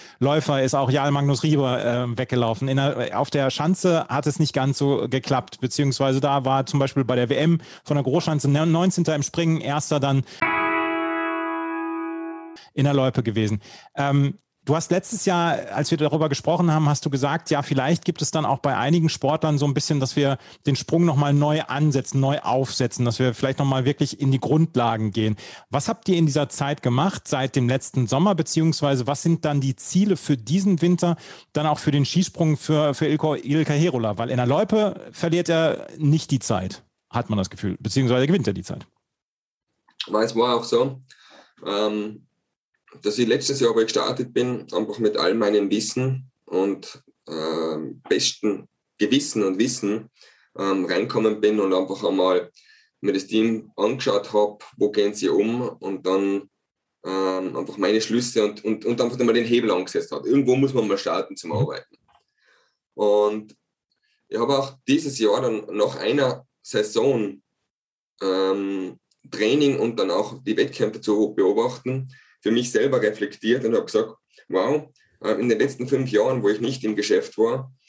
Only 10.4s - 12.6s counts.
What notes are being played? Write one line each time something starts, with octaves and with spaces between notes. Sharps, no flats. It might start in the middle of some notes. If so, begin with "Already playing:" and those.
E4 F#4 G#4